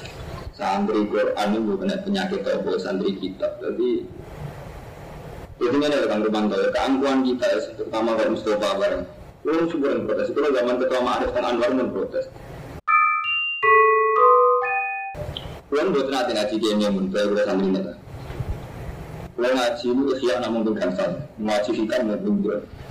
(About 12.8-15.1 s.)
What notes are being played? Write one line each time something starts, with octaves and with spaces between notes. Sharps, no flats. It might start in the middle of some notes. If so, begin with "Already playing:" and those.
D#6 E6 A6 D7
F7
G#4 A4 C#6 B6 D#7
B4 C6 D6 D#6
G5 A6 D#7